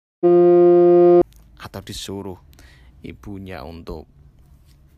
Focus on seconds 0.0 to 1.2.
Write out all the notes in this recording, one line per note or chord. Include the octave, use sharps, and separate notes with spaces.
F3